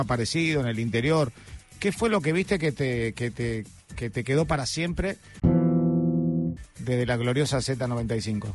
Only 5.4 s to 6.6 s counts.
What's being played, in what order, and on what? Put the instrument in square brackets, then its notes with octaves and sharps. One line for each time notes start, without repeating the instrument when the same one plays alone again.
[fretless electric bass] F2 B2 E3 F3